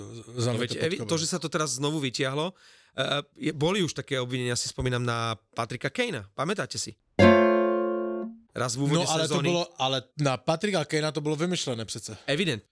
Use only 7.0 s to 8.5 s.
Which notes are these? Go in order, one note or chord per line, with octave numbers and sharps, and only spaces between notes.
A3 F4 C5 C#5 F5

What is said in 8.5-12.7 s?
Raz v úvode No ale to sezóny. bolo, ale na Patrika Kejna to bolo vymyšlené přece. Evident.